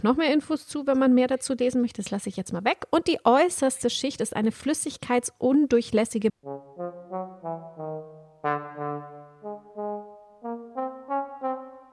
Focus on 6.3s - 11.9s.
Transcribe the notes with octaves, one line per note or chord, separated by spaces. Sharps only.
C#3
F3
F#3
E3
D#3
D3
D3
G#3
G#3
A#3
C4
C#4
C4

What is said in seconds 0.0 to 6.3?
noch mehr Infos zu, wenn man mehr dazu lesen möchte. Das lasse ich jetzt mal weg. Und die äußerste Schicht ist eine flüssigkeitsundurchlässige